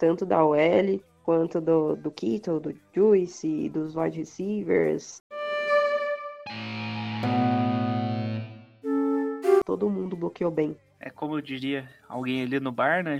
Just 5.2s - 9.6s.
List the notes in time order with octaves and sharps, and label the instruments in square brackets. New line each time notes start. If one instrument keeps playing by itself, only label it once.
[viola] D5
[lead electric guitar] A2 G#5
[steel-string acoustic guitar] B2 [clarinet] B3
[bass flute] C#4 [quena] A4
[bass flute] F#4 [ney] G4 [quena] F5